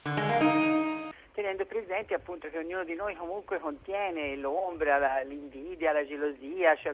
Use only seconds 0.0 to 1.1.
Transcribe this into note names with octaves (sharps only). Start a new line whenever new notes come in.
D3
G#3
A#3
D#4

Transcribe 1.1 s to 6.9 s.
tenendo presente appunto che ognuno di noi comunque contiene l'ombra, la, l'invidia, la gelosia, cioè